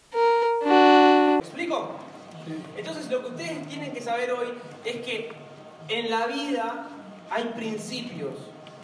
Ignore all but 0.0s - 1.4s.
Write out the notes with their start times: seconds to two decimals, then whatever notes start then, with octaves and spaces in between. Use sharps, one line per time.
0.14 A#4
0.63 D4 F#4